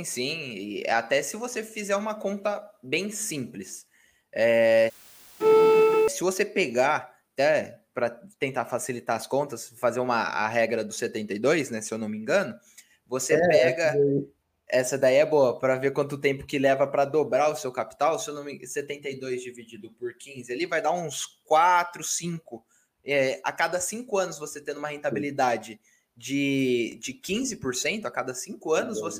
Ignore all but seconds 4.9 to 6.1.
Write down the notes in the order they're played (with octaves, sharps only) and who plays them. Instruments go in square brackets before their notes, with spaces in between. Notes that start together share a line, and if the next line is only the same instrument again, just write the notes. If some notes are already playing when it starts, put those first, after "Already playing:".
[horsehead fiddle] A4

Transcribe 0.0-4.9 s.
sim. E até se você fizer uma conta bem simples. É,